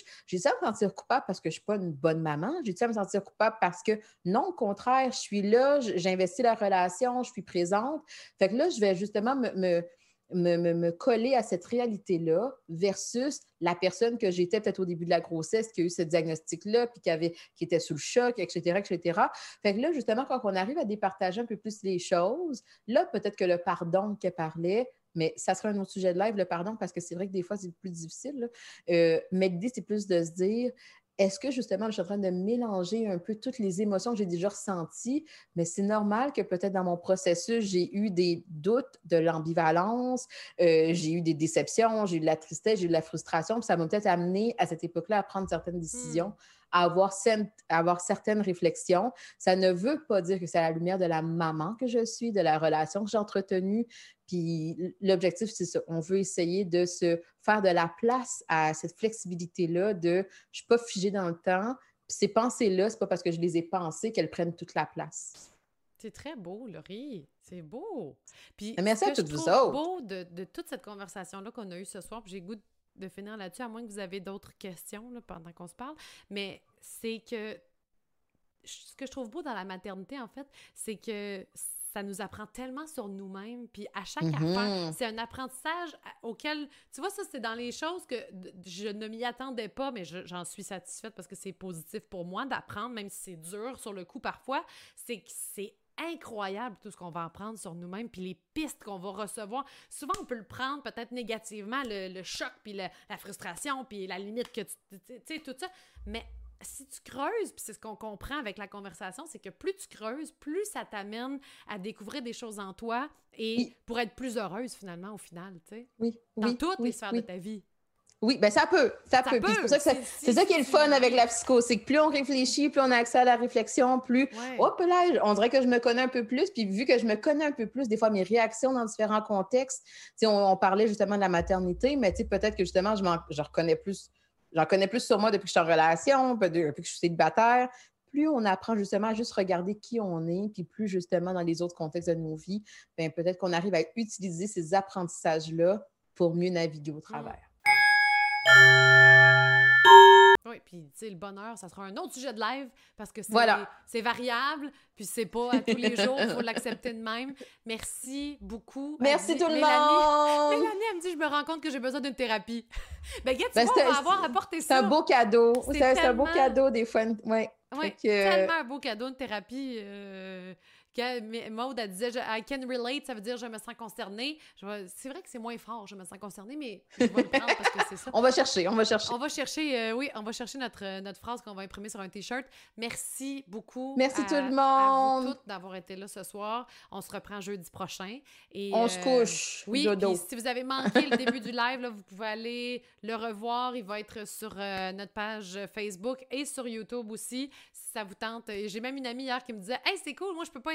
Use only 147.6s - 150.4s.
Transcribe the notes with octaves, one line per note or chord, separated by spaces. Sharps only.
G#5 C7 C#7
C3 E5 G#5 F6 A6 G7
G4 A#5 C6 G#6 G7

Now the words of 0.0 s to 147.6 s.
j'ai ça à me sentir coupable parce que je suis pas une bonne maman. J'ai ça à me sentir coupable parce que non, au contraire, je suis là, j'investis la relation, je présente. Fait que là, je vais justement me, me, coller à cette réalité-là versus la personne que j'étais peut-être au début de la grossesse qui a eu ce diagnostic-là, puis qui, avait, qui était sous le choc, etc., etc. Fait que là, justement, quand on arrive à départager un peu plus les choses, là, peut-être que le pardon qu'elle parlait, mais ça sera un autre sujet de live, le pardon, parce que c'est vrai que des fois, c'est plus difficile. Euh, mais l'idée, c'est plus de se dire, est-ce que justement, je suis en train de mélanger un peu toutes les émotions que j'ai déjà ressenties, mais c'est normal que peut-être dans mon processus, j'ai eu des doutes, de l'ambivalence, euh, j'ai eu des déceptions, j'ai eu de la tristesse, j'ai eu de la frustration, puis ça m'a peut-être amené à cette époque-là à prendre certaines décisions, hmm. À avoir, à avoir certaines réflexions. Ça ne veut pas dire que c'est à la lumière de la maman que je suis, de la relation que j'ai entretenue, puis l'objectif, c'est ça. On veut essayer de se faire de la place à cette flexibilité-là de je suis pas figée dans le temps. Puis ces pensées-là, c'est pas parce que je les ai pensées qu'elles prennent toute la place. C'est très beau, Laurie. C'est beau. Puis, Merci à toutes vous autres. beau de, de, toute cette conversation-là qu'on a eue ce soir, j'ai goût de finir là-dessus, à moins que vous avez d'autres questions là, pendant qu'on se parle, mais c'est que ce que je trouve beau dans la maternité, en fait, c'est que ça nous apprend tellement sur nous-mêmes. Puis à chaque affaire, c'est un apprentissage auquel, tu vois, ça, c'est dans les choses que je ne m'y attendais pas, mais j'en suis satisfaite parce que c'est positif pour moi d'apprendre, même si c'est dur sur le coup parfois. C'est que c'est incroyable tout ce qu'on va apprendre sur nous-mêmes, puis les pistes qu'on va recevoir. Souvent, on peut le prendre peut-être négativement, le, choc, puis la frustration, puis la limite que tu... Tu sais, tout ça. Mais si tu creuses, puis c'est ce qu'on comprend avec la conversation, c'est que plus tu creuses, plus ça t'amène à découvrir des choses en toi et pour être plus heureuse finalement au final, tu sais. Oui. Dans toutes les sphères de ta vie. Oui, ben ça peut, ça, peut. C'est ça, ça, qui est le fun avec la psycho, c'est que plus on réfléchit, plus on a accès à la réflexion, plus, hop là, on dirait que je me connais un peu plus, puis vu que je me connais un peu plus, des fois mes réactions dans différents contextes, on, on parlait justement de la maternité, mais peut-être que justement je, je reconnais plus J'en connais plus sur moi depuis que je suis en relation, depuis que je suis célibataire. Plus on apprend justement à juste regarder qui on est, puis plus justement dans les autres contextes de nos vies, ben peut-être qu'on arrive à utiliser ces apprentissages-là pour mieux naviguer au travers.